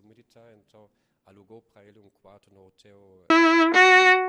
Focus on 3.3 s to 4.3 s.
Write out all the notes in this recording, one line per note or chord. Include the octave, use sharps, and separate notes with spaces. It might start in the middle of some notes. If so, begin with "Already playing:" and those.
Already playing: E4
F#4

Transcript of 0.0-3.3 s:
militar, então alugou para ele um quarto no hotel